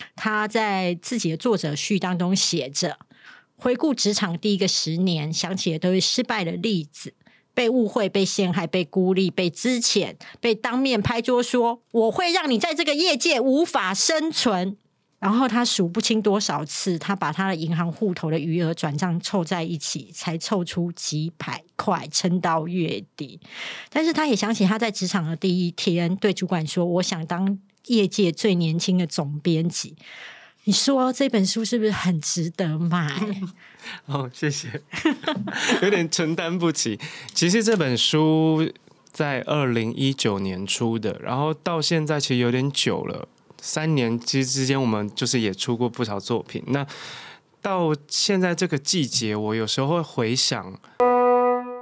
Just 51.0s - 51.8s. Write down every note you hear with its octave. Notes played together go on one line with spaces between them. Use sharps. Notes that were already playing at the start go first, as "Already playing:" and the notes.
Already playing: B3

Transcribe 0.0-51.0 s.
他在自己的作者序当中写着：回顾职场第一个十年，想起的都是失败的例子。被误会、被陷害、被孤立、被资遣、被当面拍桌说“我会让你在这个业界无法生存”，然后他数不清多少次，他把他的银行户头的余额转账凑在一起，才凑出几百块，撑到月底。但是他也想起他在职场的第一天，对主管说：“我想当业界最年轻的总编辑。”你说这本书是不是很值得买？哦，谢谢，有点承担不起。其实这本书在二零一九年出的，然后到现在其实有点久了，三年其实之间我们就是也出过不少作品。那到现在这个季节，我有时候会回想，